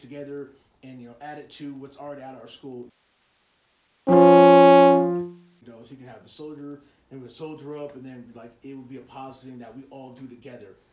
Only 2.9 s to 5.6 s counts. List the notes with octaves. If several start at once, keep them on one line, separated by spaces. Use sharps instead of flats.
F3 C#4 F4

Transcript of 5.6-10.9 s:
You know, so you can have the soldier and with soldier up, and then like it would be a positive thing that we all do together.